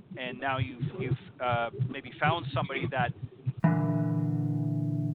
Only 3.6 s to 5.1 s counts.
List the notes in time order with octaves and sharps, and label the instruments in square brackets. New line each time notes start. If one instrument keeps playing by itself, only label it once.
[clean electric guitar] A#2 D3 E3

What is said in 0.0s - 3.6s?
and now you've you've uh, maybe found somebody that